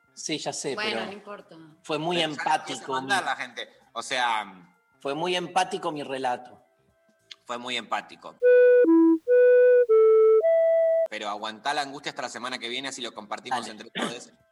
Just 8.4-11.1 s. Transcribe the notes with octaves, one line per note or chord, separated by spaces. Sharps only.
B4
E4
B4
A4
E5